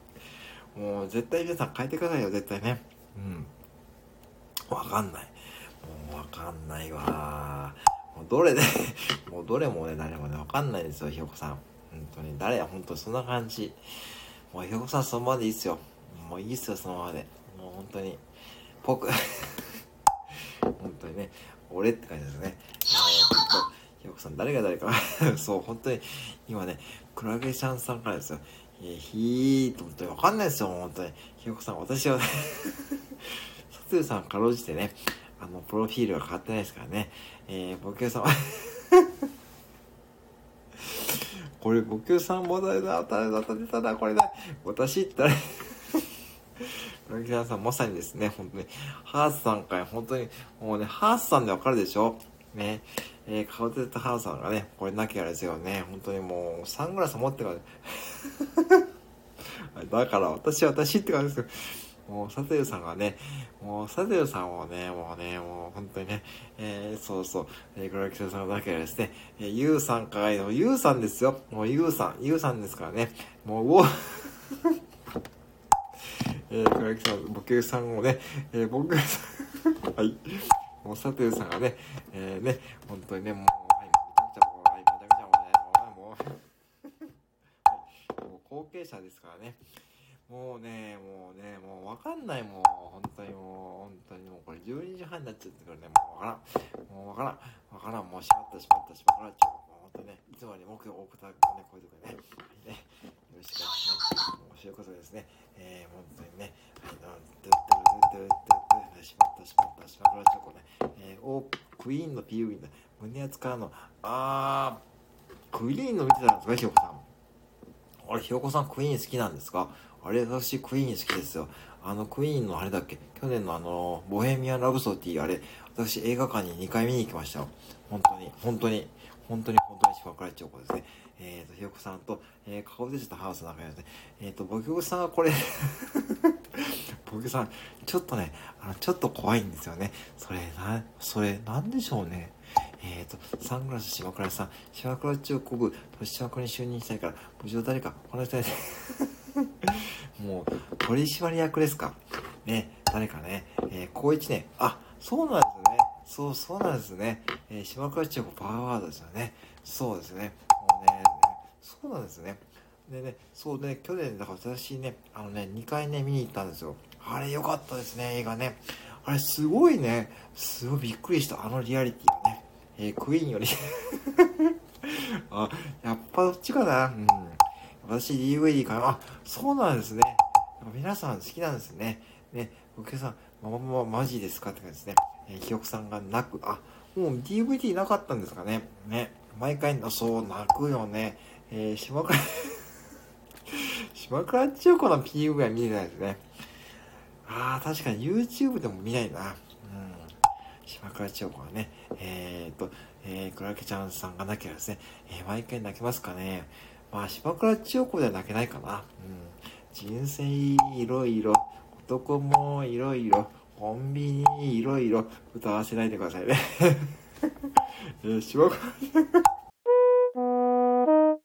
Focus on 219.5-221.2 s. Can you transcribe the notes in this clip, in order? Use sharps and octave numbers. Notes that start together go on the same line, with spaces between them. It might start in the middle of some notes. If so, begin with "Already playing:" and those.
B4
B3
D#4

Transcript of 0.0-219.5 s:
もう絶対皆さん変えてくださいよ、絶対ね。うん。わかんない。もうわかんないわもうどれでもうどれもね、誰もね、わかんないですよ、ひよこさん。本当に。誰や、本当にそんな感じ。もうひよこさんそのままでいいっすよ。もういいっすよ、そのままで。もう本当に。僕本当にね、俺って感じですね。よこさん、誰が誰かそう、本当に、今ね、クラゲちゃんさんからですよ。えー、ひーと、本当にわかんないですよ、本当に。ひよこさん、私は、さつゆさんかろうじてね、あの、プロフィールが変わってないですからね。えー、僕さんこれ、僕さんもだだ、誰だ、誰だ、これだ。私って誰牧沢さん、まさにですね、本当に、ハースさんかい、本当に、もうね、ハースさんでわかるでしょね。えー、顔出たハーさんがね、これなきゃですよね。本当にもう、サングラス持ってから、だから、私、私って感じですよ。もう、サテルさんがね、もう、サテルさんをね、もうね、もう、本当にね、えー、そうそう、えー、グラキさんだけはですね、えー、ユウさんかいの、ユウさんですよ。もう、ユウさん、ユウさんですからね、もう、おえー、グラキさん、ボケさんをね、えー、僕、はい、もう、サテルさんがね、えー、ね、本当にね、もう、はい、めちゃくちゃ、もう、はい、めちゃくちゃ、もうね、もう、もう、はい、もう後継者ですからね、もうね、もうね、もうわかんない、もう、本当にもう、本当にもう、これ12時半になっちゃってからね、もうわか らん。もうわからん。わからん。もうしまった、しまった、しまった。ちょ、もう本当ね、いつもに目標を送ったね、こういうとこね。はいね。よろしくお願いします。面白いことですね。えー、本当にね、はい、ドゥッドゥッドゥッドゥドゥしまった、しまった、しまった、チョコね。えー、お、クイーンの PV の 胸圧からの、あー、クイーンの見てたんですか、ひよこさん。あれ、ひよこさんクイーン好きなんですか？あれ、私クイーン好きですよ。あのクイーンのあれだっけ？去年のあの、ボヘミアン・ラブソディあれ、私映画館に2回見に行きましたよ。本当に、本当に、本当に本当に島倉千代子ですね。えっ、ー、と、ひよこさんと、えー、顔出てたハウスの中にですね、えっ、ー、と、ボキョさんがこれボキョさん、ちょっとね、あの、ちょっと怖いんですよね。それ、な、それ、なんでしょうね。えっ、ー、と、サングラス島倉さん、島倉千代子部、年枠に就任したいから、無事誰か、この人でもう、取締役ですか。ね、誰かね、えー、高一年、あ、そうなんですね。そう、そうなんですね。えー、島倉千代子パワーワードですよね。そうですね。もうね、そうなんですね。でね、そうね、去年、だから私ね、あのね、2回ね、見に行ったんですよ。あれ良かったですね、映画ね。あれすごいね、すごいびっくりした、あのリアリティがね。えー、クイーンよりあ、やっぱどっちかな。うん。私 DVD かな。あ、そうなんですね。皆さん好きなんですね。ね、お客さん、ままま、マジですか？って感じですね。えー、ひよこさんが泣く。あ、もう DVD なかったんですかね。ね。毎回、そう、泣くよね。えー、島倉 島倉千代子の PV は見れないですね。ああ、確かに YouTube でも見ないな。うん。島倉千代子はね、えー、っと、えー、クラゲちゃんさんがなきゃですね、えー、毎回泣けますかね。まあ、島倉千代子では泣けないかな。うん。人生いろいろ、男もいろいろ、コンビニいろいろ、歌わせないでくださいね。えー、島倉、